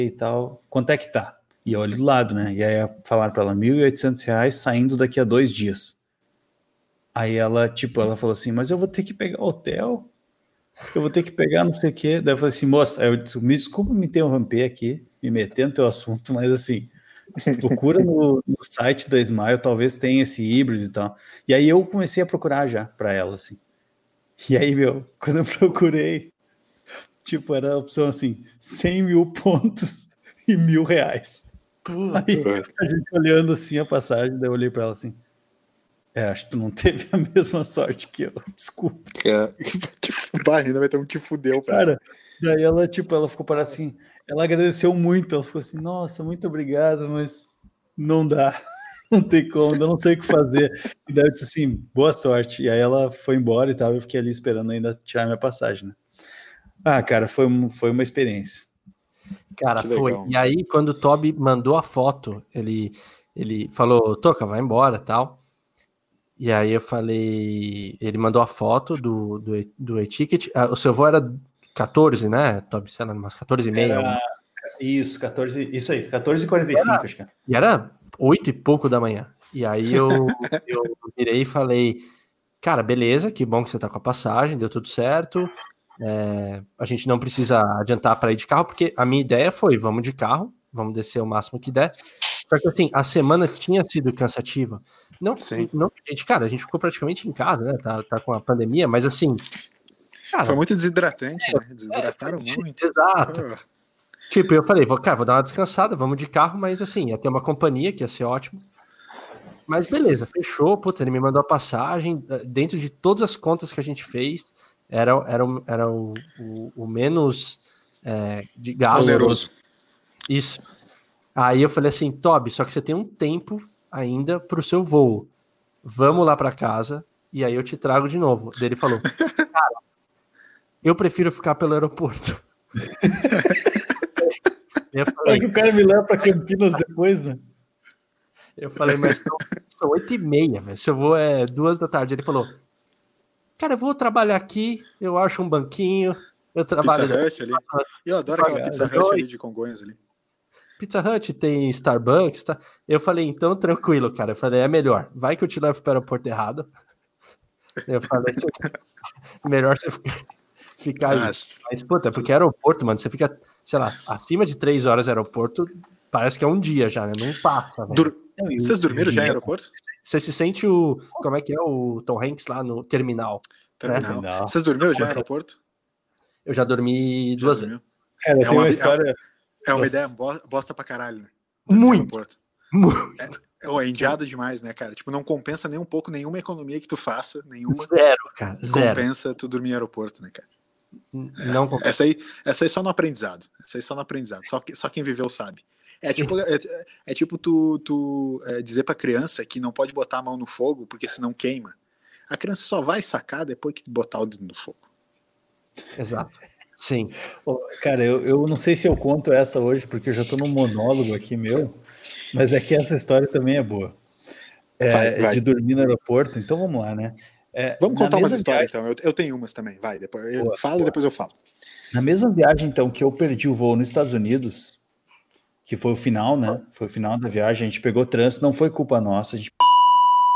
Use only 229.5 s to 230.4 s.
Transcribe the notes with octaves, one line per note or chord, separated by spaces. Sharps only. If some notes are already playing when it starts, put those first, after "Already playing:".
B5